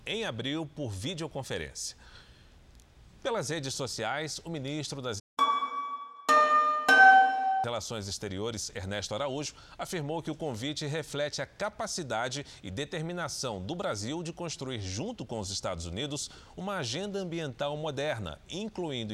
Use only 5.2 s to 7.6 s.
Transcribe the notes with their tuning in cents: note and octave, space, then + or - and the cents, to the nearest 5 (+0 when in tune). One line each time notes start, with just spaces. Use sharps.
C#6 +45
D#5 -45
G5 -35